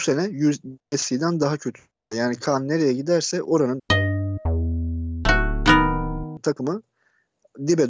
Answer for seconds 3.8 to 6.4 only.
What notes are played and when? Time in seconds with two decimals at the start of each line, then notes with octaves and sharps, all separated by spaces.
3.90 G2 D#5
4.45 E2
5.25 D1 A3 F#4
5.66 D#3 B3 A#4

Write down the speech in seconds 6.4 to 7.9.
takımı dibe